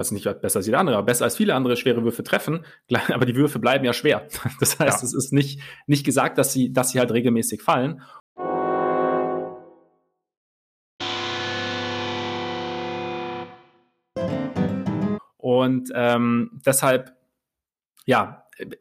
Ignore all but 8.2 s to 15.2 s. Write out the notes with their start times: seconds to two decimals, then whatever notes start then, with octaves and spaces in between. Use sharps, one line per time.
8.39 G#1 F2 E3 C4 D#4 F#4
11.01 F3 B3
14.16 F2 G#2 E4 C5
14.28 D3 A#3 C4
14.56 F2 D#3 G3 B3
14.69 C4
14.86 A#2 D#3 E3 G3 A3
15.01 D2 G#3